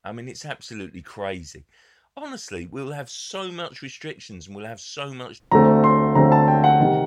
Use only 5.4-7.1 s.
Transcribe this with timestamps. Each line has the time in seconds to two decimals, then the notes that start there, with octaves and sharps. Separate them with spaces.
5.51 D2 D3 A3 C4 A#5
5.84 C6
6.15 D2 D3 A3 C4 A#5
6.32 A5
6.48 G5
6.64 F#5
6.80 C3 D#3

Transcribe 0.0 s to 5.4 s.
I mean, it's absolutely crazy. Honestly, we'll have so much restrictions and we'll have so much